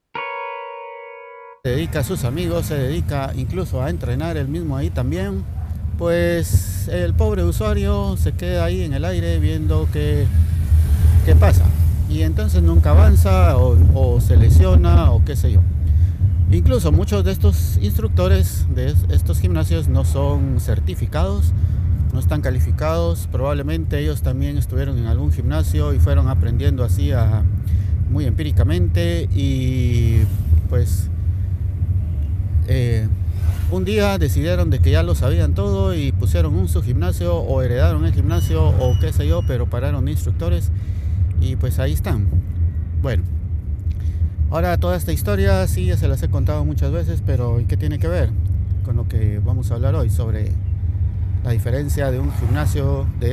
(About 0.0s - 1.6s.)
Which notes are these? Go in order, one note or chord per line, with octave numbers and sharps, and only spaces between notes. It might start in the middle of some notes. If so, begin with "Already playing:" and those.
A#4 B4 C#5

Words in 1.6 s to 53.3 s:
dedica a sus amigos, se dedica incluso a entrenar el mismo ahí también pues el pobre usuario se queda ahí en el aire viendo qué, qué pasa. Y entonces nunca avanza o, se lesiona o qué sé yo. Incluso muchos de estos instructores de estos gimnasios no son certificados, no están calificados. Probablemente ellos también estuvieron en algún gimnasio y fueron aprendiendo así muy empíricamente y pues eh, un día decidieron de que ya lo sabían todo y pusieron un su gimnasio o heredaron el gimnasio o qué sé yo, pero pararon instructores y pues ahí están. Bueno, ahora toda esta historia sí ya se las he contado muchas veces, pero ¿y qué tiene que ver con lo que vamos a hablar hoy sobre la diferencia de un gimnasio, de